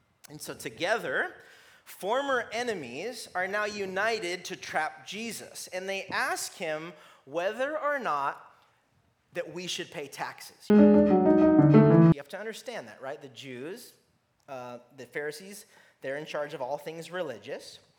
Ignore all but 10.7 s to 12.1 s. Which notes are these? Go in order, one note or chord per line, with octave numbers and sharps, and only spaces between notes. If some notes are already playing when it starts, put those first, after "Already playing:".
Already playing: G#3
D4
D4
F#3
D#4
D#4
D3
A3
E3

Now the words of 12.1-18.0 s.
You have to understand that, right? The Jews, uh, the Pharisees, they're in charge of all things religious.